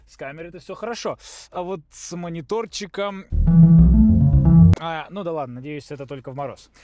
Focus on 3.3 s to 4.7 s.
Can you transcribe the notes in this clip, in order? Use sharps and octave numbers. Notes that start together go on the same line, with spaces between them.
D#1
E3
E3
B1
A3
F2
C#3
C2
E3
F#2